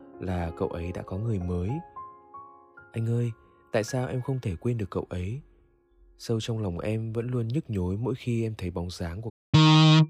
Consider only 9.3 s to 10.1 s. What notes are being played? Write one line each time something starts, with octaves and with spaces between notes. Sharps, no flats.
D#3